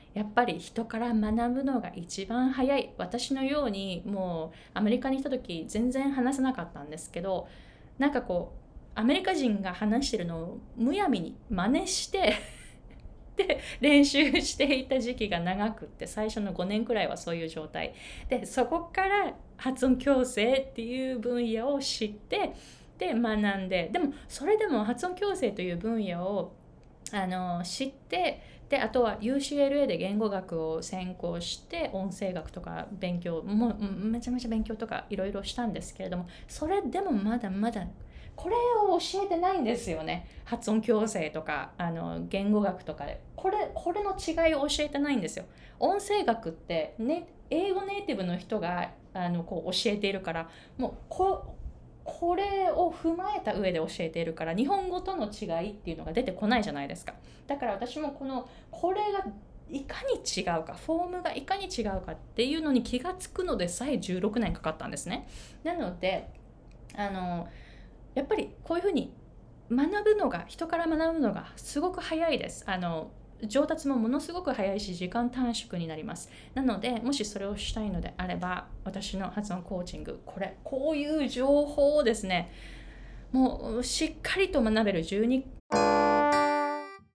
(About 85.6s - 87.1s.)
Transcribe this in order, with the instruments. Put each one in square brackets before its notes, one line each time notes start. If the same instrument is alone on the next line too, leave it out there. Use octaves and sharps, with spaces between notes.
[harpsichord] C#2 G#5 [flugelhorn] D4
[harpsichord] G4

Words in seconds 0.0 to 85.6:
やっぱり人から学ぶのが一番早い私のようにもうアメリカに来た時全然話せなかったんですけどなんかこうアメリカ人が話してるのをむやみに真似して で練習していた時期が長くって最初の5年くらいはそういう状態。でそこから発音矯正っていう分野を知ってで学んででもそれでも発音矯正という分野を あの知ってであとは UCLA で言語学を専攻して音声学とか勉強もめちゃめちゃ勉強とかいろいろしたんですけれどもそれでもまだまだ これを教えてないんですよね。発音矯正とかあの言語学とかで。これこれの違いを教えてないんですよ。音声学って、ね、英語ネイティブの人があのこう教えているからもうここれを踏まえた上で教えているから日本語との違いっていうのが出てこないじゃないですか。だから私もこのこれが いかに違うかフォームがいかに違うかっていうのに気が付くのでさえ16年かかったんですね。なのであのやっぱりこういうふうに学ぶのが人から学ぶのがすごく早いです。あの上達もものすごく早いし時間短縮になります。なのでもしそれをしたいのであれば私の発音コーチングこれこういう情報をですねもうしっかりと学べる。12,